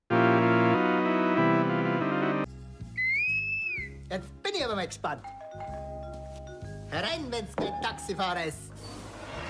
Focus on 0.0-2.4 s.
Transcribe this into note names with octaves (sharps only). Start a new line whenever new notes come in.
A#2 F3 A#3 C#4 E4 F4 G4
F4
F#3 B3 D#4
E4
C3 E3 G3 B3
F4
F4
D3 G3 C4 D#4 E4
F4
E4 F#4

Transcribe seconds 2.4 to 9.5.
Jetzt bin ich aber mal gespannt. Herein, wenn's kein Taxifahrer ist.